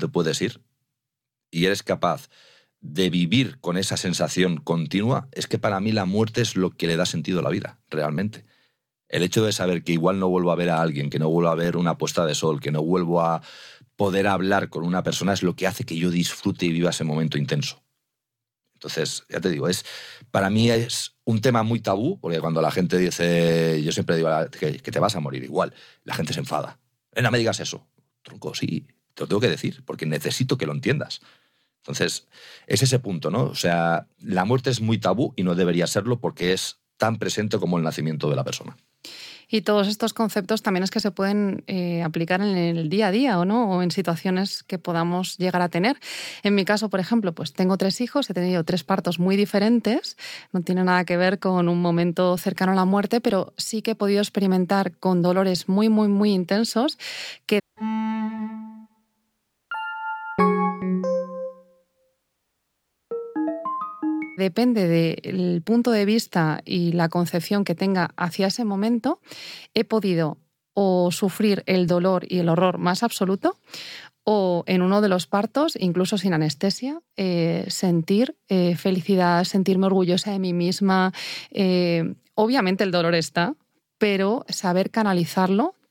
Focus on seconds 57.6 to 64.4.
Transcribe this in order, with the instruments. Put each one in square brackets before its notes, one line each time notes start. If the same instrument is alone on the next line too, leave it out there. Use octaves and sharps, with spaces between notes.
[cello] A3
[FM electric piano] A5 F6
F#3 G#4 G#5 C#6
F#3
C5
[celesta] A#4
D#4
E5
C6
D#6
D#4
C#7